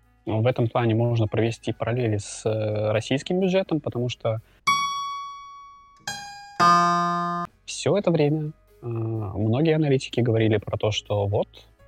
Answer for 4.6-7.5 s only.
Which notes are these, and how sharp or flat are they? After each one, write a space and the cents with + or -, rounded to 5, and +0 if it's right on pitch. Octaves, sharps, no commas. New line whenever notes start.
C#6 +25
G#5 -40
F3 -10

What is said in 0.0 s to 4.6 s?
в этом плане можно провести параллели с э, российским бюджетом, потому что